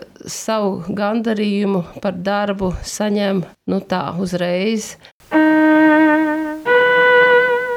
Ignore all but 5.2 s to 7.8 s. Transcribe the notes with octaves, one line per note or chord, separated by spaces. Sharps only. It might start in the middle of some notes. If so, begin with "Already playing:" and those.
D#4
B4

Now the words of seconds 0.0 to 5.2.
savu gandarījumu par darbu saņem nu tā uzreiz,